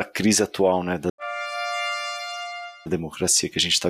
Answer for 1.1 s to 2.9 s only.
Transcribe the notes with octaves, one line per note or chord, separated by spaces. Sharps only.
D5 F5